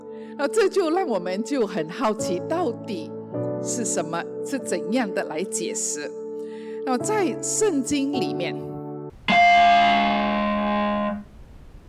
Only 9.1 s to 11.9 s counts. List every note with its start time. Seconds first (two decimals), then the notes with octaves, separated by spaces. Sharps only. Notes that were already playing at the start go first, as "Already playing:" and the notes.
9.29 G#3 F5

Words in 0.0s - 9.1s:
那这就让我们就很好奇，到底。是什么？是怎样的来解释？那在圣经里面，